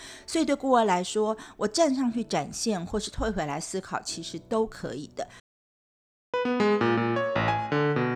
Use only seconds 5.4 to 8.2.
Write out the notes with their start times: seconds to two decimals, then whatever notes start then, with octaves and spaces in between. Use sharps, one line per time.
6.34 B4
6.45 B3
6.60 G#3
6.81 A#2
6.97 A#2
7.16 C#5
7.36 A1
7.48 G#5
7.72 D3
7.96 B2